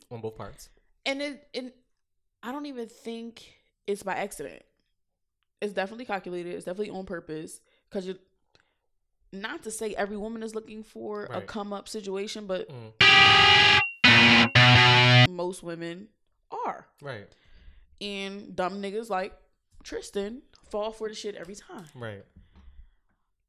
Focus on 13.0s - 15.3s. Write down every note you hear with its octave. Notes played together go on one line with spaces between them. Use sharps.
G4 G#4
A#2 B3
B2
B2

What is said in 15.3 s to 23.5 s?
most women are Right. and dumb niggas like tristan fall for the shit every time Right.